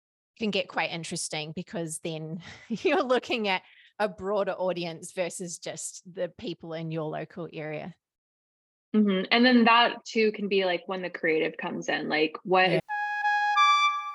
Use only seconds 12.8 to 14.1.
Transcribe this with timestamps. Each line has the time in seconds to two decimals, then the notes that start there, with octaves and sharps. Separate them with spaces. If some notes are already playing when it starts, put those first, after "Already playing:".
12.90 G#5
13.23 G#5
13.57 D6